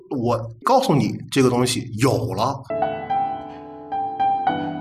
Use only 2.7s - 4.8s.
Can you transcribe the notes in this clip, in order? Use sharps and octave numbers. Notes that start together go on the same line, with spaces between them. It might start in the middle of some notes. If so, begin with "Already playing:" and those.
Already playing: E2 D3 A3 E5
F#5
G5
G5
G5
G2 E3 B3 F#5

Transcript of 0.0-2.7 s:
：“我告诉你，这个东西有了，